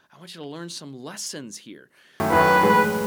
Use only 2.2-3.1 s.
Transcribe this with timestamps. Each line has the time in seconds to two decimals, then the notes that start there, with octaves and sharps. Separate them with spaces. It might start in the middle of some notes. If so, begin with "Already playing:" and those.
Already playing: F#2 D#3 A3 E4
2.32 F#2 D#3 A3 E4 B4
2.63 A2 E3 G#3